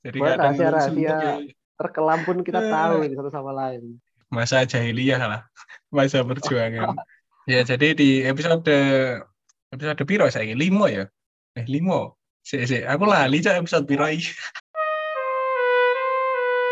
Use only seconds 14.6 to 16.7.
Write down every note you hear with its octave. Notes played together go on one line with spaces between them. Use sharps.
D#5
C5
B4
C5
B4